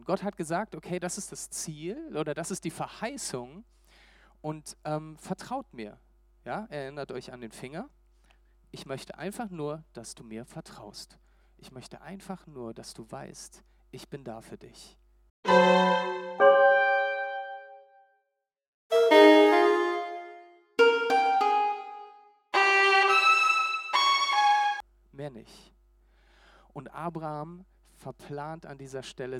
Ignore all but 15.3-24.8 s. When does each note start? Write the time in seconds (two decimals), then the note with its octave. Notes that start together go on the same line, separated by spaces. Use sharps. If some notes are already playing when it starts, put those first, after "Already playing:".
15.48 F#3 C5 A5 B5
16.40 G#4 C#5 G5 C6
18.92 A#4 E5
19.11 D#4 G#4
19.52 F4
20.79 A#4
21.10 G5
21.41 G#4
22.53 G4
23.10 E6
23.93 C#6
24.34 G#5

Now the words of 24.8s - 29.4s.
Mehr nicht. Und Abraham verplant an dieser Stelle